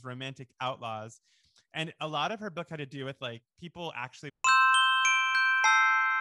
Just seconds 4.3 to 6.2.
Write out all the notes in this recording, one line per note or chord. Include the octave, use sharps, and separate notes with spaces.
C6 E6 G6 E7
G7
D7
G6
A5 E6 G6 C7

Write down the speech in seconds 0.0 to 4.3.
Romantic Outlaws," and a lot of her book had to do with like people actually